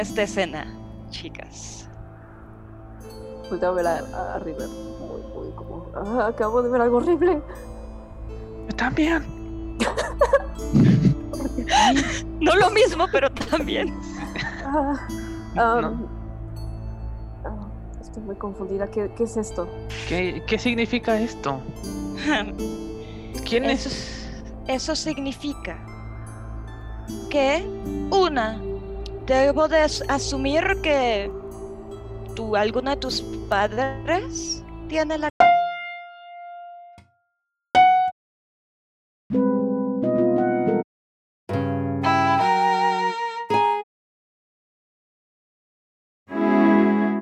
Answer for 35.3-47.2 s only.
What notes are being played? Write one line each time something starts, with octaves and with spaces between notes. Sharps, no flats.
F5
F#5
G3 G#3 C4 B4
F#3
B2 B3 D#4 F4 D#5
B3 F4
D#4 F#5
E3 G3 G#3 A4 A#4
G2 C#3
E4 G5
F#3 A#4
G#4 G#5 A#5
G#3 B3 C#4 E4 F#4 G#4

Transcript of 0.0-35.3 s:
esta escena, chicas? Volteo a ver a, a River. Muy, muy como. "Ah, acabo de ver algo horrible. Yo también. No lo mismo, pero también. Ah, No. ah, estoy muy confundida. ¿Qué, qué es esto? ¿Qué, qué significa esto? ¿Quién Eso, es? eso significa que, una, debo de as- asumir que tú, alguno de tus padres tiene la